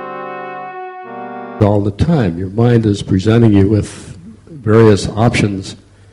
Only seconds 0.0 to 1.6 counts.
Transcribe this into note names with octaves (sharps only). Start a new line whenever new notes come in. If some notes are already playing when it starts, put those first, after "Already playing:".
Already playing: D3 G3 C4 F#4
B2 G3 A#3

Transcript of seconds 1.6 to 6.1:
all the time. Your mind is presenting you with various options,